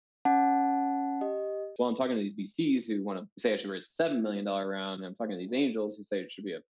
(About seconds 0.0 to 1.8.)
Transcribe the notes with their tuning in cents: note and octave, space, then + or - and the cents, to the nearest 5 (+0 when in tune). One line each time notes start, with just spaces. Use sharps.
C#4 +0 F#5 +0 A5 -20
G4 +0 D#5 +0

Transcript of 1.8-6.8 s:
Well, I'm talking to these VCs who want to say I should raise a seven million dollar round, and I'm talking to these angels who say it should be a